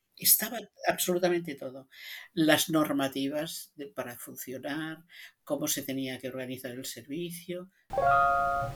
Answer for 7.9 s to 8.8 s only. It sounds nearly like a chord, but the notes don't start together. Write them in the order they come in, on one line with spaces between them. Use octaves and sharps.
G5 C#5 F5 F6 D#6